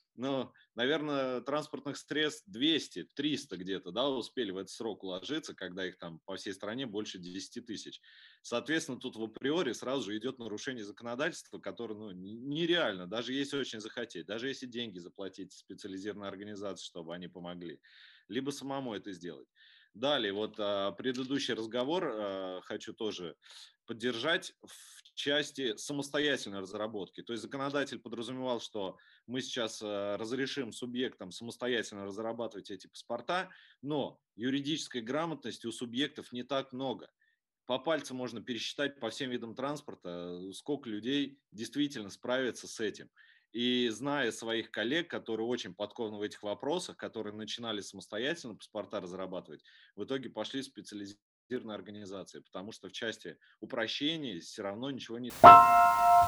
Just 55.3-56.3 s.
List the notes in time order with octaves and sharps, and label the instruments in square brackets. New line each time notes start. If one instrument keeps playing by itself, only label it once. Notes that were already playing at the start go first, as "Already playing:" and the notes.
[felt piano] F5 A#5 C6 E6